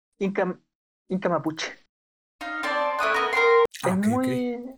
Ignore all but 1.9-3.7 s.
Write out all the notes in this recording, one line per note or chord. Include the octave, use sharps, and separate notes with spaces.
D#4 F5
C4 D5 A5
A3 E4 D#6 F#6
B3 A#4
A#4 C5 G5 C6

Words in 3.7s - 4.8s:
Ah, es muy